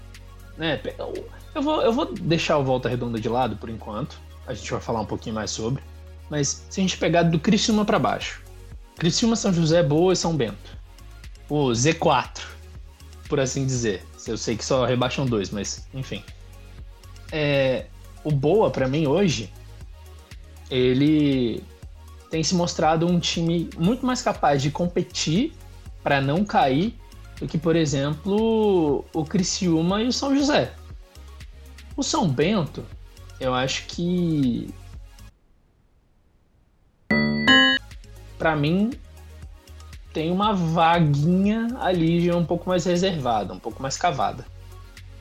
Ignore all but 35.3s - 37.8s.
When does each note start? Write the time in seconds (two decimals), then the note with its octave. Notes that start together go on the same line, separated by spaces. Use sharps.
37.11 D2 B6
37.48 C4 G#6 A#6 F#7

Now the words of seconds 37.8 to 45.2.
para mim tem uma vaguinha ali já um pouco mais reservada, um pouco mais cavada.